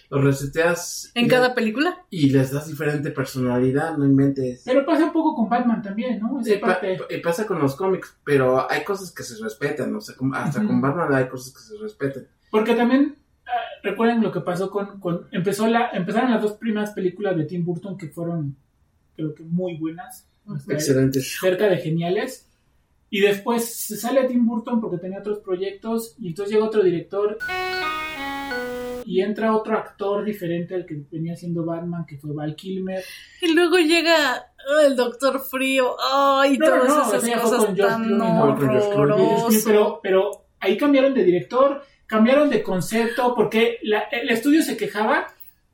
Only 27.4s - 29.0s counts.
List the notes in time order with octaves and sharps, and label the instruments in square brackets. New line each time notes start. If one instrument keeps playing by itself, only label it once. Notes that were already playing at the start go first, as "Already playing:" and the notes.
Already playing: [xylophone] F#6
[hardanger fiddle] F#4
[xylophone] F#6
[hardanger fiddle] D#4 [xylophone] D#6
[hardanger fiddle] C#4
[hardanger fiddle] B3 [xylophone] F#6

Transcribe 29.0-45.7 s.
y entra otro actor diferente al que venía siendo Batman, que fue Val Kilmer. Y luego llega oh, el Doctor Frío. Ay, No, no, todas no, esas cosas tan. Pero, pero ahí cambiaron de director, cambiaron de concepto, porque la- el estudio se quejaba.